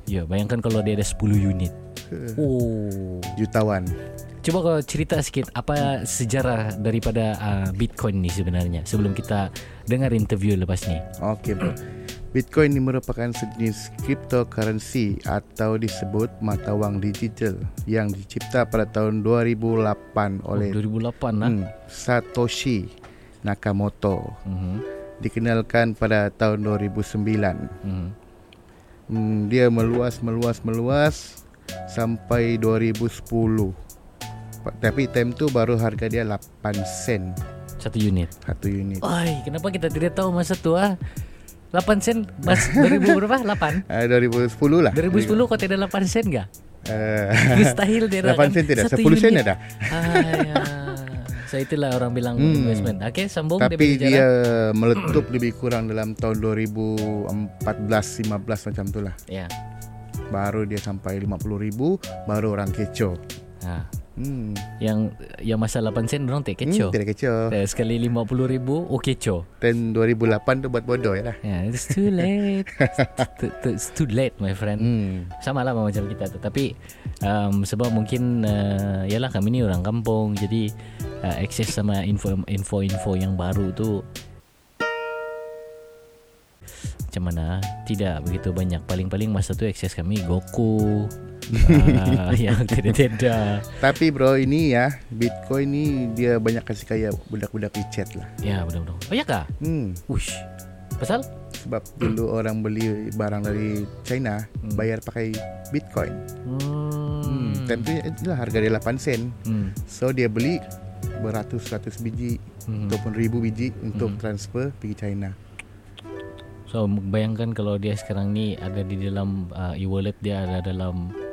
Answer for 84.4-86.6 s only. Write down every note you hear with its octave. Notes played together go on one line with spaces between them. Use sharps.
A#4 D#5